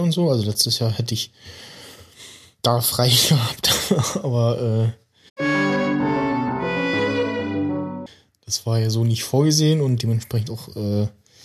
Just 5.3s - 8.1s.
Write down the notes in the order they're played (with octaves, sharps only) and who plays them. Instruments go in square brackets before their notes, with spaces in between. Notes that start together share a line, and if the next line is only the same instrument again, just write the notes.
[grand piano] D3 [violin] C#5
[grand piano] G3
B3
D3
[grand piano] C2 [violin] A4
[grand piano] C#4
B2
C2
[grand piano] F3 [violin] B4
[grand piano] C#4
G#2
C#4
A3
G2
D3
F#3
B3